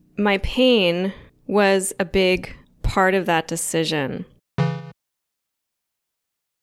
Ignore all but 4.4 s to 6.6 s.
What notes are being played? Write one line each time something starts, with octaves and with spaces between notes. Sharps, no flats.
C#3 E3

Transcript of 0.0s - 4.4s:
my pain was a big part of that decision.